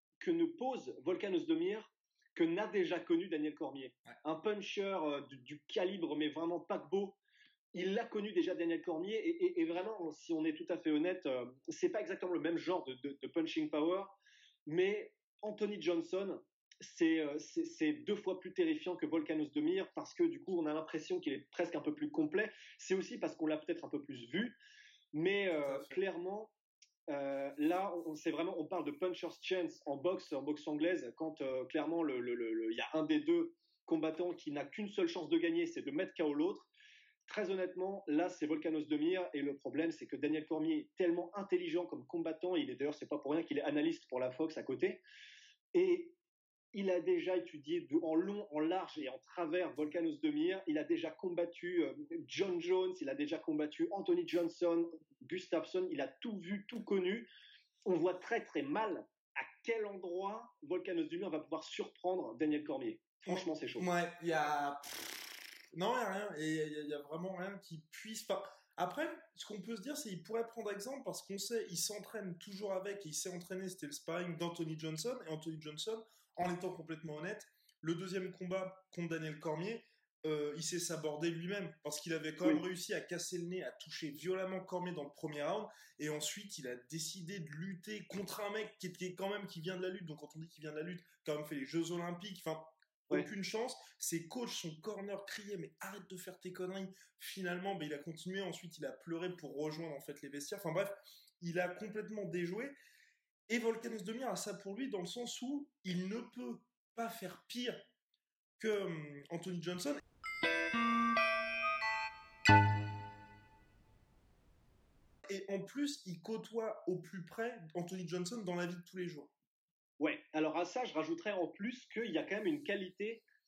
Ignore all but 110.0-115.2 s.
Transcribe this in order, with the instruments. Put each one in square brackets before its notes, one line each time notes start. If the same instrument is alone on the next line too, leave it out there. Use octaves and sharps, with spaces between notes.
[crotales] E6 C7
[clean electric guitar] E4 B4 E5 [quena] D5 [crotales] G6 C#7 E7
[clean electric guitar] A#3 [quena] D6
[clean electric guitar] E5 [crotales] F6 D7 D#7
[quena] D#6
[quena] A5 [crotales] C#6 B6
[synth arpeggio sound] G#2 A5 F#6 B6 D#7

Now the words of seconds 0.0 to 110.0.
que ne pose Volkan Ozdemir que n'a déjà connu Daniel Cormier. Ouais. Un puncher euh, du, du calibre, mais vraiment paquebot. Il l'a connu déjà Daniel Cormier et, et- et vraiment, si on est tout à fait honnête, euh, c'est pas exactement le même genre de, de- de punching power, mais Anthony Johnson, c'est euh, deux fois plus terrifiant que Volkanos Demir parce que du coup, on a l'impression qu'il est presque un peu plus complet. C'est aussi parce qu'on l'a peut-être un peu plus vu, mais euh, clairement, euh, là, on, vraiment, on parle de puncher's chance en boxe, en boxe anglaise, quand euh, clairement il y a un des deux combattants qui n'a qu'une seule chance de gagner, c'est de mettre KO l'autre. Très honnêtement, là, c'est Volkanos Demir et le problème, c'est que Daniel Cormier est tellement intelligent comme combattant. Il est d'ailleurs, c'est pas pour rien qu'il est analyste pour la Fox à côté, et il a déjà étudié de- en long, en large et en travers Volkanos Demir. Il a déjà combattu euh, John Jones, il a déjà combattu Anthony Johnson, Gustafsson. Il a tout vu, tout connu. On voit très très mal à quel endroit Volkanos Demir va pouvoir surprendre Daniel Cormier. Franchement, c'est chaud. Ouais, il y a. Non, il y a rien. Il y, a- vraiment rien qui puisse. Enfin, après, ce qu'on peut se dire, c'est qu'il pourrait prendre exemple parce qu'on sait, il s'entraîne toujours avec il s'est entraîné, c'était le sparring d'Anthony Johnson. Et Anthony Johnson, en étant complètement honnête, le deuxième combat contre Daniel Cormier, euh, il s'est sabordé lui-même parce qu'il avait quand Oui. même réussi à casser le nez, à toucher violemment Cormier dans le premier round. Et ensuite, il a décidé de lutter contre un mec qui était quand même qui vient de la lutte. Donc, quand on dit qu'il vient de la lutte, quand même fait les Jeux Olympiques. Enfin, Ouais. aucune chance. Ses coachs, son corner criaient mais arrête de faire tes conneries. Finalement, ben, il a continué. Ensuite, il a pleuré pour rejoindre en fait les vestiaires. Enfin bref, il a complètement déjoué. Et Volkanos Demir a ça pour lui dans le sens où il ne peut pas faire pire que hum, Anthony Johnson.